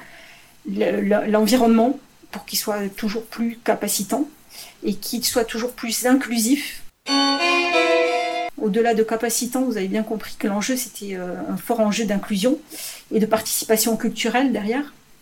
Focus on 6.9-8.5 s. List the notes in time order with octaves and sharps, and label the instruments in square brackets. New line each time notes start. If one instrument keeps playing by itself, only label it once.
[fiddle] C#4 F#6
F4
E4 B4
F5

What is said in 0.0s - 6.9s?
l'environnement pour qu'il soit toujours plus capacitant et qu'il soit toujours plus inclusif.